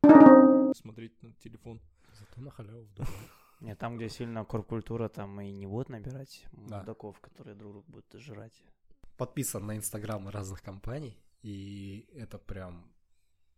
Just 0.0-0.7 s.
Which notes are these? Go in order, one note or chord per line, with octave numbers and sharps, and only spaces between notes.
D4
D#4
C#4
D#4
C4